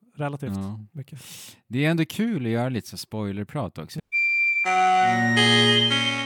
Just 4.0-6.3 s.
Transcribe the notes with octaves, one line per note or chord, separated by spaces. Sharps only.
D7
F#3 F#5
A#2 A#6
G#4 G7
C#4